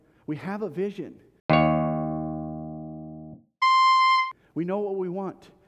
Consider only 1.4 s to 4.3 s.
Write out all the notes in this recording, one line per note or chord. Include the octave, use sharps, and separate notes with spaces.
D#2 C#5
C6